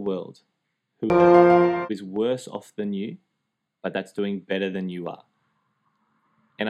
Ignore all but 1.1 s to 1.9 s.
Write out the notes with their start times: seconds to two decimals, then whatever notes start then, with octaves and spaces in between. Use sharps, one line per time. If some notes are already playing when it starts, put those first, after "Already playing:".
Already playing: F3 A#4 D5
1.20 C5
1.34 F5
1.50 F5
1.64 F5